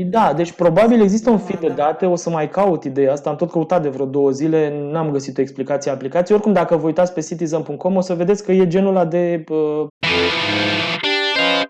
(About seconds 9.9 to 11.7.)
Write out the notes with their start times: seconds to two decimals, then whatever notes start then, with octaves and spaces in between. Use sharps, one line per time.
10.04 F2 E3 F3
10.39 G#2
11.04 D4 G4
11.36 C#4 B4 C5 D#5 F5